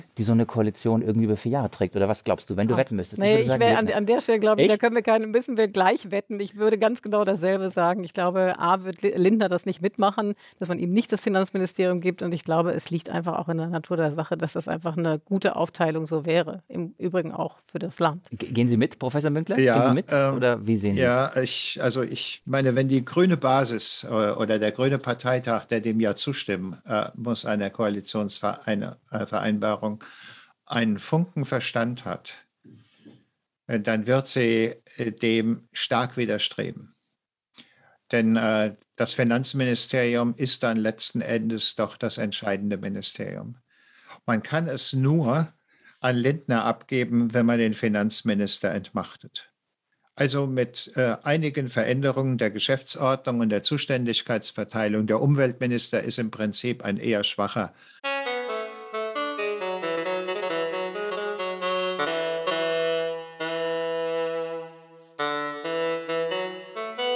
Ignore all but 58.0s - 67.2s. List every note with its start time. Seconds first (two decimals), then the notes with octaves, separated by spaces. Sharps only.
58.04 C#4
58.26 B3
58.49 A3
58.94 A3
59.15 D4
59.38 G#3
59.61 F#3
59.83 E3
59.97 E3
60.05 F#3
60.27 F#3
60.35 G#3
60.42 F#3
60.50 E3
60.72 F#3
60.95 G#3
61.11 F#3
61.17 G#3
61.39 F#3
61.61 F#3
61.99 D3
62.06 E3
62.47 F#3
62.51 E3
63.41 E3
65.19 D3
65.64 E3
66.09 E3
66.31 F#3
66.76 A3
66.98 B3